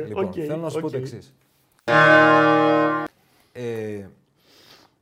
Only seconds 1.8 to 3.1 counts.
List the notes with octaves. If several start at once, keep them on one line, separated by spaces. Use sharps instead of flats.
A#2 D#3